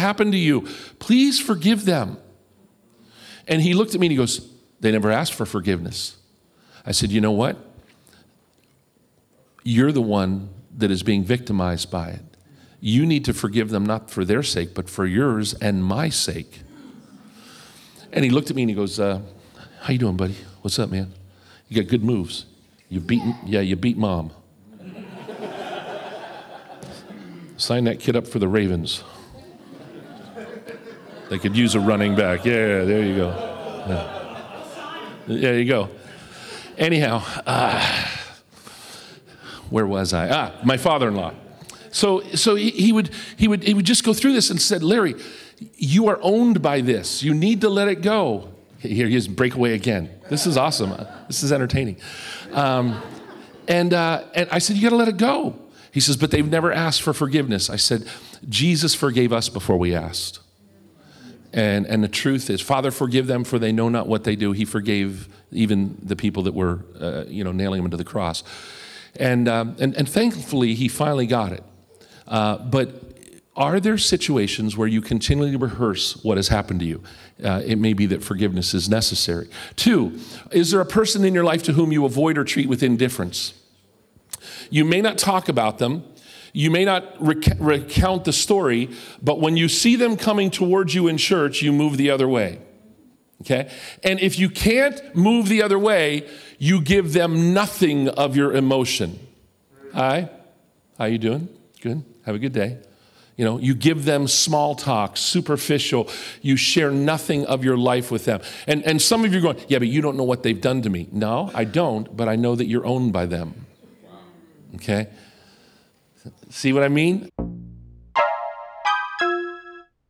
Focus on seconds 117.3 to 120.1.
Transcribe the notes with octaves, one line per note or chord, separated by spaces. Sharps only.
A#1
D5 E5 F5 G#5 A#5 C6
G#5 B5 D6 D#6 G6
F4 E6 G#6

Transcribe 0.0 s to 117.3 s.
happened to you. Please forgive them. And he looked at me and he goes, They never asked for forgiveness. I said, You know what? You're the one that is being victimized by it. You need to forgive them not for their sake, but for yours and my sake. And he looked at me and he goes, uh, How you doing, buddy? What's up, man? You got good moves. You beat, yeah, you beat mom. Sign that kid up for the Ravens. They could use a running back. Yeah, there you go. Yeah. There you go. Anyhow, uh, where was I? Ah, my father-in-law. So, so he, he, would, he, would, he would just go through this and said, Larry, you are owned by this. You need to let it go. Here he is, breakaway again. This is awesome. This is entertaining. Um, and, uh, and I said, You got to let it go. He says, But they've never asked for forgiveness. I said, Jesus forgave us before we asked. And, and the truth is, Father, forgive them, for they know not what they do. He forgave even the people that were, uh, you know, nailing him to the cross. And, um, and, and thankfully, he finally got it. Uh, but are there situations where you continually rehearse what has happened to you? Uh, it may be that forgiveness is necessary. Two, is there a person in your life to whom you avoid or treat with indifference? You may not talk about them, you may not rec- recount the story, but when you see them coming towards you in church, you move the other way. Okay? And if you can't move the other way, you give them nothing of your emotion. Hi. How you doing? Good. Have a good day. You know, you give them small talk, superficial. You share nothing of your life with them. And, and some of you are going, yeah, but you don't know what they've done to me. No, I don't, but I know that you're owned by them. Okay? See what I mean?